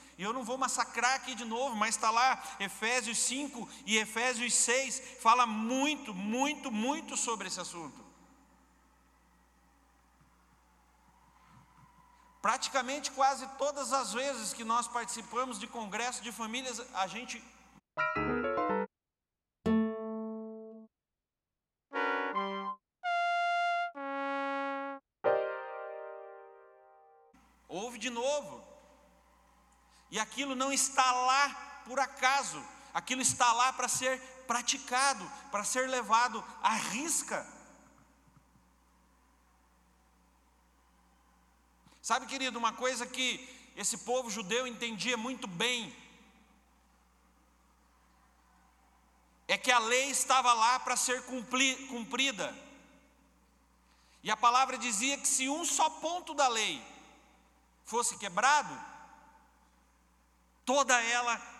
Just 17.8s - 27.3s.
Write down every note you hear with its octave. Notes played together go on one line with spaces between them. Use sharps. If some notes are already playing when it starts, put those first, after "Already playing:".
D#5 B5 E6 F6 A#6 D7
D2 D#4 G#4 E6 B6 D#7
B3 G#4 A#4 B4
F4 A4 C#5
D#4 B4 F5 C6
G3 A4 B4 A5 A#5
A3
C#4 D4 F#4 A#4 B4
G3 C6
F5
C#4
G4 A#4 C5 D5 D#5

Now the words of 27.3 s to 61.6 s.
ouve de novo. E aquilo não está lá por acaso, aquilo está lá para ser praticado, para ser levado à risca. Sabe, querido, uma coisa que esse povo judeu entendia muito bem é que a lei estava lá para ser cumprida. E a palavra dizia que se um só ponto da lei fosse quebrado, toda ela